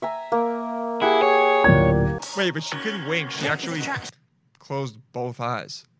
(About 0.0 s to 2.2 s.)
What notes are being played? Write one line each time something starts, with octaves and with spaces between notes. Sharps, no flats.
E5 G#5 A#5
A#3
E4 G4 G#4 F#5
C#5
D1 A#2 G#6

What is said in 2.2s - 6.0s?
Wait, but she couldn't wink. She actually closed both eyes.